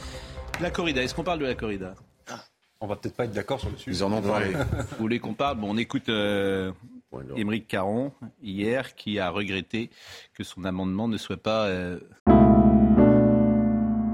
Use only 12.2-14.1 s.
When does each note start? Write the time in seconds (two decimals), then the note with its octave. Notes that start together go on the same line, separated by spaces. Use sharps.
12.27 C#2 B2 A3 E4
12.97 B2 A3 D4